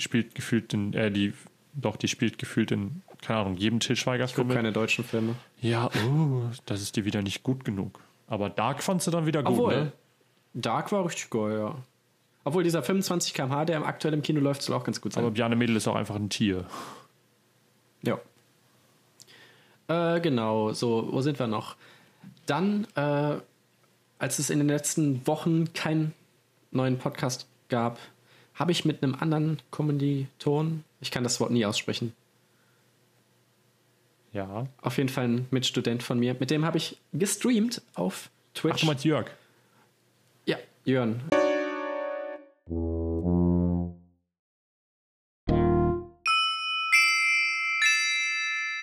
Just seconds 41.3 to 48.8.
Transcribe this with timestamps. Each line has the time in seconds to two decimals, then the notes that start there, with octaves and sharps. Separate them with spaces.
41.32 D4 D#4 F#4 C#5 D5
42.69 E2
43.21 F2
45.49 D#1 D#3 F4
46.26 E6 D#7
46.93 C7 D7 E7
47.82 A6 C7 E7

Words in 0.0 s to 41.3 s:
spielt gefühlt in, äh, die, doch, die spielt gefühlt in, keine Ahnung, jedem Till Schweiger Ich gucke Film. keine deutschen Filme. Ja, oh, das ist dir wieder nicht gut genug. Aber Dark fandst du dann wieder gut, Obwohl, ne? Dark war richtig geil, ja. Obwohl dieser 25 km/h, der im aktuell im Kino läuft, soll auch ganz gut sein. Aber Bjarne Mädel ist auch einfach ein Tier. Ja. Äh, genau, so, wo sind wir noch? Dann, äh, als es in den letzten Wochen keinen neuen Podcast gab, habe ich mit einem anderen Kommilitonen, ich kann das Wort nie aussprechen, Ja. auf jeden Fall ein Mitstudent von mir, mit dem habe ich gestreamt auf Ach, Twitch. du meinst Jörg. ja, Björn,